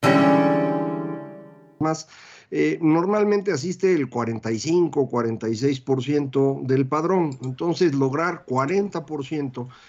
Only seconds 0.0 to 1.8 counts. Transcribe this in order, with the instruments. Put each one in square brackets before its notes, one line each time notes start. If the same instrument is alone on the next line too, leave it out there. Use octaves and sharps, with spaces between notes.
[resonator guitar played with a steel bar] D3 E3 G3 G#3 C#4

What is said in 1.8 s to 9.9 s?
más, eh, normalmente asiste el 45, 46% del padrón. Entonces lograr 40%